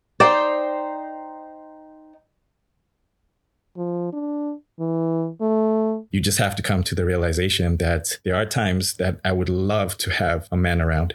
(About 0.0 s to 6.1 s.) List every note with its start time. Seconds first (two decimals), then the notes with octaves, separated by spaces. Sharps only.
0.20 D#4 C5 D5 G5
3.77 F3
4.13 D4
4.80 E3
5.41 A3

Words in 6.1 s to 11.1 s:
You just have to come to the realization that there are times that I would love to have a man around.